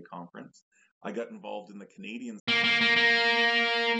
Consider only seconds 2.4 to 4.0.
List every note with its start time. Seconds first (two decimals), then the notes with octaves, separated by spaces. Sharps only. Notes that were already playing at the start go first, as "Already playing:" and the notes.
2.48 A#3
2.64 A#3
2.81 A#3
2.96 A#3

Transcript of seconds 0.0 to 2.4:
conference. I got involved in the Canadian